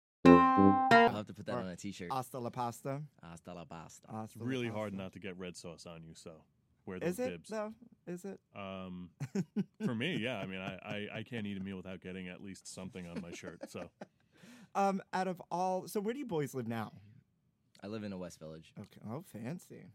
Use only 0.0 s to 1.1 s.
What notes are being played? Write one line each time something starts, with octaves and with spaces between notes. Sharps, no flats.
F2 C4
G2
A#3